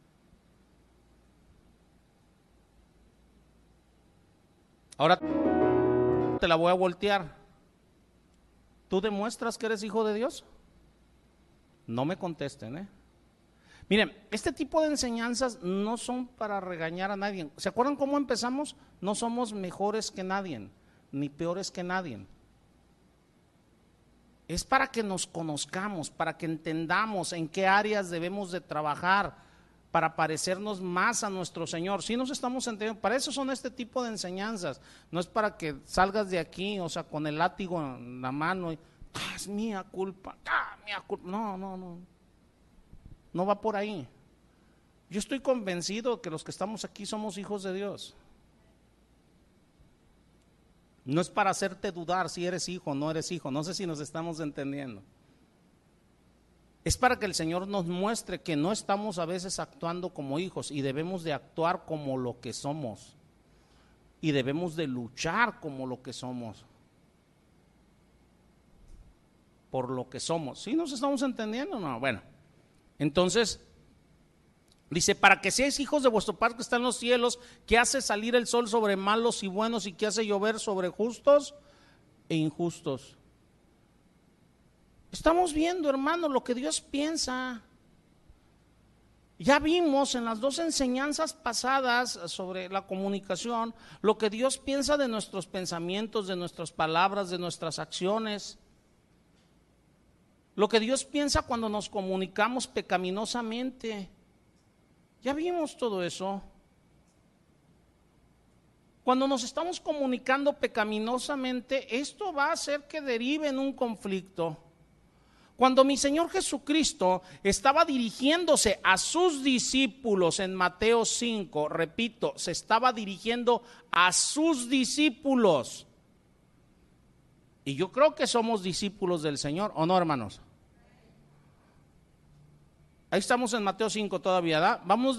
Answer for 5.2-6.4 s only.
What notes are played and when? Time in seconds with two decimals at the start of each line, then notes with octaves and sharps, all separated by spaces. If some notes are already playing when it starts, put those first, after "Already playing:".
Already playing: E2 D#4
5.29 C#4 E4
5.37 E2
5.45 D#4 F#4
5.61 B2 E4 G#4
5.84 B2
6.09 D#2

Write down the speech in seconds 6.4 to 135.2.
te la voy a voltear. ¿Tú demuestras que eres hijo de Dios? No me contesten, ¿eh? Miren, este tipo de enseñanzas no son para regañar a nadie. ¿Se acuerdan cómo empezamos? No somos mejores que nadie, ni peores que nadie. Es para que nos conozcamos, para que entendamos en qué áreas debemos de trabajar para parecernos más a nuestro Señor. Si nos estamos entendiendo, para eso son este tipo de enseñanzas. No es para que salgas de aquí, o sea, con el látigo en la mano y, ah, es mía culpa, ah, mía culpa. No, no, no. No va por ahí. Yo estoy convencido que los que estamos aquí somos hijos de Dios. No es para hacerte dudar si eres hijo o no eres hijo. No sé si nos estamos entendiendo. Es para que el Señor nos muestre que no estamos a veces actuando como hijos y debemos de actuar como lo que somos. Y debemos de luchar como lo que somos. Por lo que somos. ¿Sí nos estamos entendiendo? No, bueno. Entonces, dice, para que seáis hijos de vuestro Padre que está en los cielos, que hace salir el sol sobre malos y buenos y que hace llover sobre justos e injustos. Estamos viendo, hermano, lo que Dios piensa. Ya vimos en las dos enseñanzas pasadas sobre la comunicación lo que Dios piensa de nuestros pensamientos, de nuestras palabras, de nuestras acciones. Lo que Dios piensa cuando nos comunicamos pecaminosamente. Ya vimos todo eso. Cuando nos estamos comunicando pecaminosamente, esto va a hacer que derive en un conflicto. Cuando mi Señor Jesucristo estaba dirigiéndose a sus discípulos en Mateo 5, repito, se estaba dirigiendo a sus discípulos. Y yo creo que somos discípulos del Señor, ¿o no, hermanos? Ahí estamos en Mateo 5 todavía, ¿da? Vamos